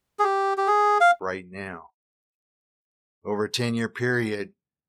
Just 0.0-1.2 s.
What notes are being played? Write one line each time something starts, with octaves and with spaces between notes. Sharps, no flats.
G#4
G4
G4
G#4
F5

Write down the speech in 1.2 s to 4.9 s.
right now. Over a 10 year period,